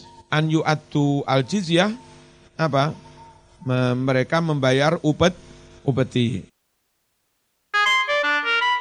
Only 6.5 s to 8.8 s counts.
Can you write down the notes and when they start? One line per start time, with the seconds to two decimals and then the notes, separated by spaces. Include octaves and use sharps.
7.74 G#4
7.86 C6
8.09 D5
8.24 D4
8.45 A#4
8.61 B5